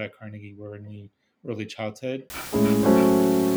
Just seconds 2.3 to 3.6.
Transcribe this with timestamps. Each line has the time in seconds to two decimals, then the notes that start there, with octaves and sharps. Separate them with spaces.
2.53 A2 G#3 C#4 E4 G#4
2.83 F#3 A3 C#4 F#4 C5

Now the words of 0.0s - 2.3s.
at Carnegie, were in the early childhood,